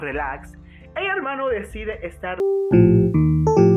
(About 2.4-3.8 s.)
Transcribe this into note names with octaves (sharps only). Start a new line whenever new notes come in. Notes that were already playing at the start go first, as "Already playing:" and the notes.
Already playing: G4
A#1 A2 F3
D#2 D#3
A4
A2 F3 G4